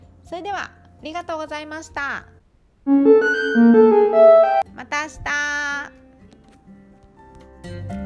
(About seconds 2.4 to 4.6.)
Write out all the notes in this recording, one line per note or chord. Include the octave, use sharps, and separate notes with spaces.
C#4
A4
F#6
G6
A#3
A4
G#4
E5
G5